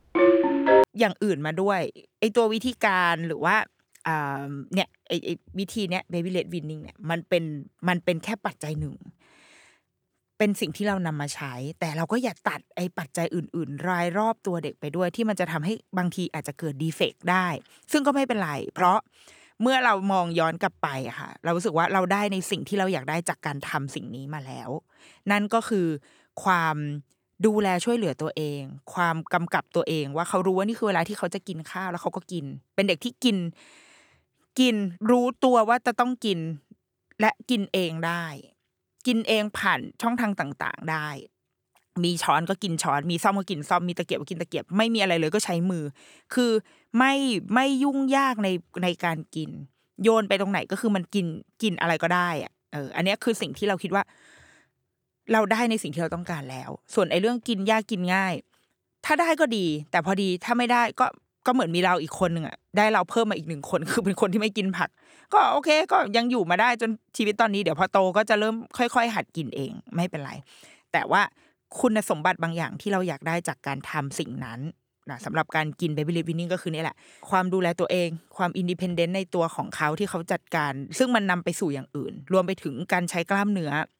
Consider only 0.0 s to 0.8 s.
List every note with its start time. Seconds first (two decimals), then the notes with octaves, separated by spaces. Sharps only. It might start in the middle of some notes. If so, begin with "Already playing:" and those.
0.15 E4 F4 C#5
0.44 C#4
0.66 G4 C5 D#5 A#5